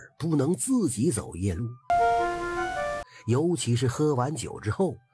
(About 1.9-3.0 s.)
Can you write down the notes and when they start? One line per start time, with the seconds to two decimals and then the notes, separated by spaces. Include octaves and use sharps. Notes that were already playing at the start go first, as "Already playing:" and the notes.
Already playing: F5
2.00 A#4
2.19 F4
2.38 F4
2.57 F#5
2.76 D5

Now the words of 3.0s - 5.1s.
尤其是喝完酒之后，